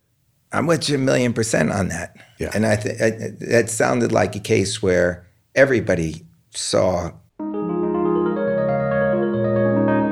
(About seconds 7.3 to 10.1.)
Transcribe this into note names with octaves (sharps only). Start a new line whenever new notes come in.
G#3 D#4
G#4
F3
F4
G#3 D#4
F4
F3 G#4
A#4
G#3 A#4
C#5
C#3 C#5
D#5
C#3 F5
D#5
G#3 C#5
A#4
G#3 F4
A#4
A#2 C#5
D#5
G#3 C#5
C#4
G#3 D#4
D#4